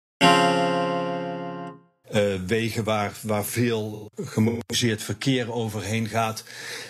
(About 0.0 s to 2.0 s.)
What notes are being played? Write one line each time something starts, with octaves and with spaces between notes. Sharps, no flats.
C#3 F3 C4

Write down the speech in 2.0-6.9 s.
wegen waar, waar veel gemotoriseerd verkeer overheen gaat.